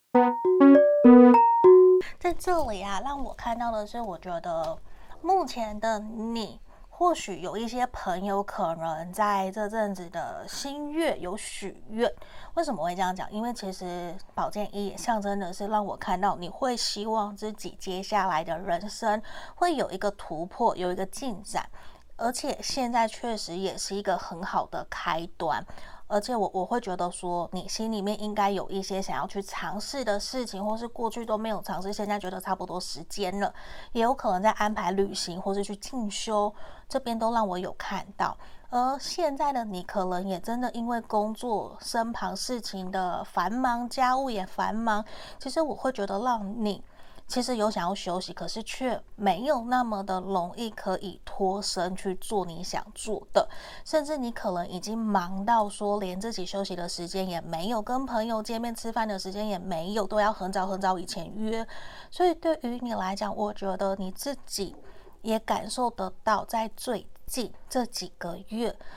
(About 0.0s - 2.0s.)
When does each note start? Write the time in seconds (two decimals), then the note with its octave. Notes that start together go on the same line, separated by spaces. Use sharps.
0.14 B3 A#5
0.45 F#4
0.60 C#4
0.75 D5
1.04 B3 A#4
1.34 A#5
1.64 F#4